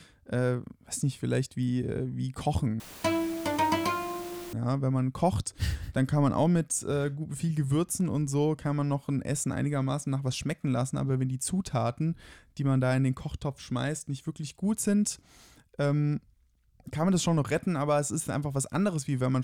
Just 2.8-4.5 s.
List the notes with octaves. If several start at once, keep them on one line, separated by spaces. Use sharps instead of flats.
E4
D4
D#4
E4
F4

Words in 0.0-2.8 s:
äh, weiß nicht, vielleicht wie, äh, wie Kochen.